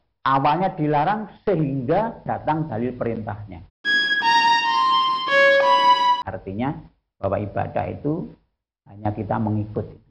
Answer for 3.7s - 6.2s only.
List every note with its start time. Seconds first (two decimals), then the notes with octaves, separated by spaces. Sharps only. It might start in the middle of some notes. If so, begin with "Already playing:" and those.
3.86 G#6
4.23 A#5
4.67 C6
5.29 C#5
5.63 B5